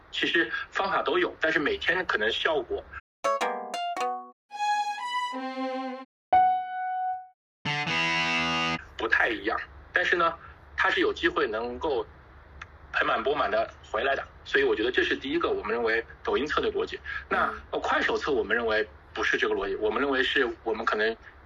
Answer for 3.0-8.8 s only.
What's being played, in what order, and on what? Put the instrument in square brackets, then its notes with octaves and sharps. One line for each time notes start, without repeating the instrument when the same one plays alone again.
[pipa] A3 C#5
G3 G#3 A#3 B3
F5
B3 F#4
[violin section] G#5
B5
C4
[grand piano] F#5
[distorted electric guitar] D3
E3 B3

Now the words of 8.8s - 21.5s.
不太一样。但是呢，它是有机会能够盆满钵满的回来的。所以我觉得这是第一个，我们认为抖音测的逻辑。那快手测，我们认为不是这个逻辑。我们认为是我们可能